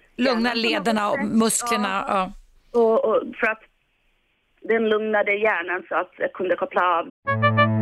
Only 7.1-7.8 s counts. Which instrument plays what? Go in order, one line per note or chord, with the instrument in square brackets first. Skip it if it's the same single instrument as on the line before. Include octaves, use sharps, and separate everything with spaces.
[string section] A2 [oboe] C#5
[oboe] D5
D5